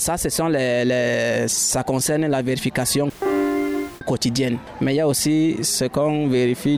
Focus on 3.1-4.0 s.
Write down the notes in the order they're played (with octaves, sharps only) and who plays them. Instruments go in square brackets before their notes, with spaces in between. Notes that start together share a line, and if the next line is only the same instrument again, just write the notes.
[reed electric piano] D4 G4 [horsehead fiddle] F4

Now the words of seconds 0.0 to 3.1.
ça, ce sont les, ça concerne la vérification